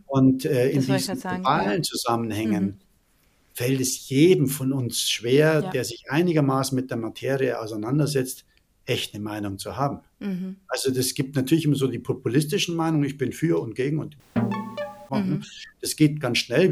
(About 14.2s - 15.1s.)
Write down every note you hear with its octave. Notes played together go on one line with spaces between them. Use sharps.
A#2 G3 G#3 A#3 B3
A5 C#6
D5 G#5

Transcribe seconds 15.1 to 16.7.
mhm. das geht ganz schnell.